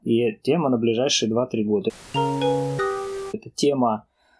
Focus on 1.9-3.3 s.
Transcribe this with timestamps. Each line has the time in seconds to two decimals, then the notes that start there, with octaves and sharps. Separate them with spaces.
2.14 C#3 A#4 A#5 F7
2.42 B4 G#5
2.79 G4 D#6 F#6 A#6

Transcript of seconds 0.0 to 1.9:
И тема на ближайшие 2-3 года.